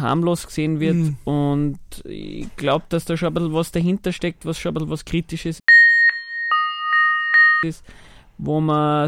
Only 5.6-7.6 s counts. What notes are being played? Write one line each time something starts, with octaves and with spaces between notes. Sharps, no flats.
A#6
A#6
D#6
A#6
A#6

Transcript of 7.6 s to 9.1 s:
ist, wo man